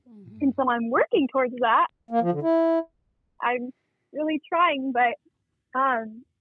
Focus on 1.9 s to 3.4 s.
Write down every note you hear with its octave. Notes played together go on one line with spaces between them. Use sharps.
A#3
F3
D3
E4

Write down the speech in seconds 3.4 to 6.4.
I'm really trying, but um,